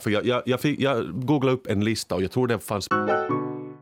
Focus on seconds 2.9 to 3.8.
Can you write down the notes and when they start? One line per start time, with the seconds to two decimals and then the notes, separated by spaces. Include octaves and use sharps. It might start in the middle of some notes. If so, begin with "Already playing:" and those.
2.91 G#2 F#4 C#6 E6 F#6
3.07 F#4 A4 D#5 G5 E6 F#6
3.29 B2 D3 C#6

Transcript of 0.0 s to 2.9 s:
För jag, jag, jag, fick, jag googlade upp en lista och jag tror det fanns